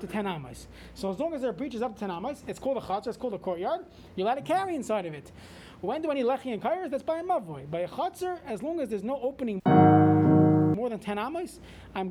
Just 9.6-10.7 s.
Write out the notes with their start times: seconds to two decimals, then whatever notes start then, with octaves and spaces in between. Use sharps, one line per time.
9.66 G#2 D#3 F#3 F#5
10.25 G#2 D#3 F#3